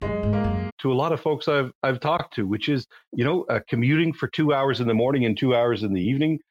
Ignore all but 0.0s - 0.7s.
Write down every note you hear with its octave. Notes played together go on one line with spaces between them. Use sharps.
F#2 G#3
G#2
A#3
F#2